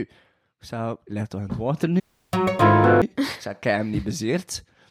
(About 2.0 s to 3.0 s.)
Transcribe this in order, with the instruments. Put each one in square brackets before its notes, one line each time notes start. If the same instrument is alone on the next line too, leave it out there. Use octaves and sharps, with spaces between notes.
[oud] F#3
C#5
[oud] G#2 D3 D#3 [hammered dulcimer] E4 F4
[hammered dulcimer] B2